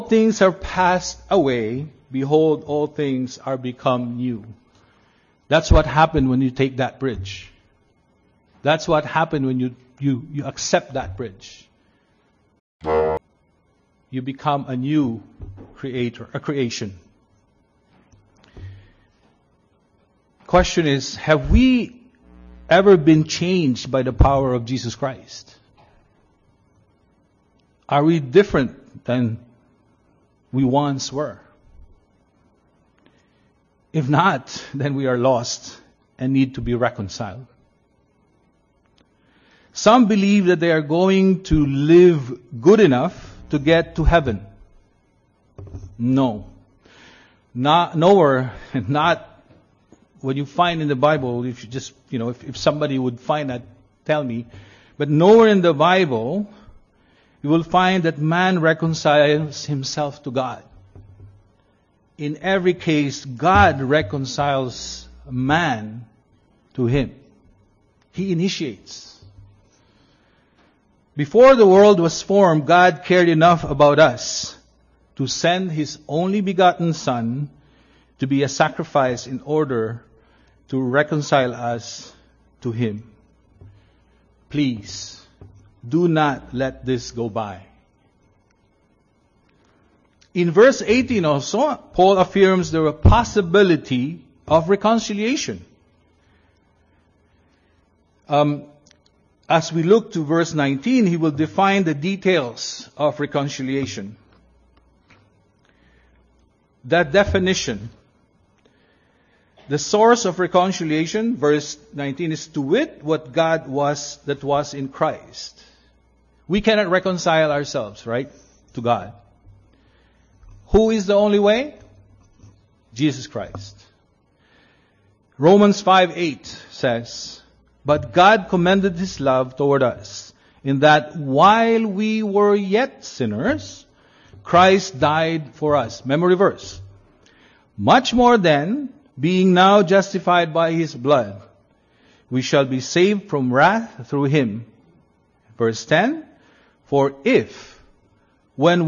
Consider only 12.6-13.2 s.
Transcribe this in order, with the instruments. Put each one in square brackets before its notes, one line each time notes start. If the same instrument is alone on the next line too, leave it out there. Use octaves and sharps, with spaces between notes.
[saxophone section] D#2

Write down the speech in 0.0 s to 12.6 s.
things are passed away. Behold, all things are become new. That's what happened when you take that bridge. That's what happened when you you, you accept that bridge.